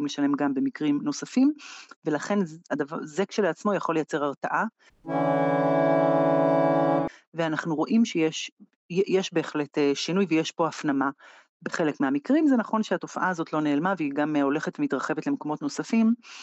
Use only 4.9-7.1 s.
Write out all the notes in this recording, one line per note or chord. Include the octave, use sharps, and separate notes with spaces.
D3 E3 C#4 E4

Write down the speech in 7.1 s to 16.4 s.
ואנחנו רואים שיש יש בהחלט אה, שינוי ויש פה הפנמה בחלק מהמקרים זה נכון שהתופעה הזאת לא נעלמה והיא גם אה, הולכת ומתרחבת למקומות נוספים,